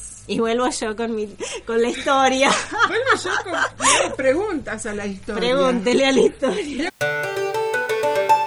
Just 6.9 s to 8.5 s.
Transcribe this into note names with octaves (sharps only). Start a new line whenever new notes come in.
D3
G4
G4
A4
B3
A3
D4
G3
A5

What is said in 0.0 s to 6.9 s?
Y vuelvo yo con mi con la historia. Vuelvo yo con le hago preguntas a la historia. Pregúntele a la Le historia.